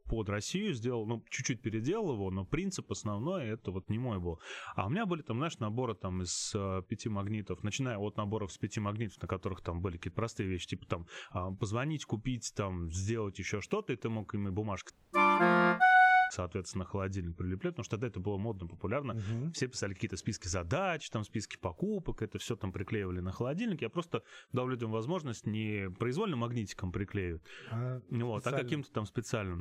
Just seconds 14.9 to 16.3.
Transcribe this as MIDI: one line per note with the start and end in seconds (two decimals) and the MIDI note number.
15.15 15.38 55
15.15 15.38 62
15.15 15.38 65
15.15 15.38 74
15.15 15.38 84
15.15 15.38 86
15.40 15.71 53
15.40 15.71 57
15.40 15.71 58
15.40 15.71 65
15.80 16.24 78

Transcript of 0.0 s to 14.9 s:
под Россию, сделал, ну, чуть-чуть переделал его, но принцип основной это вот не мой был. А у меня были там, знаешь, наборы там из а, пяти магнитов, начиная от наборов с пяти магнитов, на которых там были какие-то простые вещи, типа там а, позвонить, купить, там, сделать еще что-то, и ты мог им и бумажки,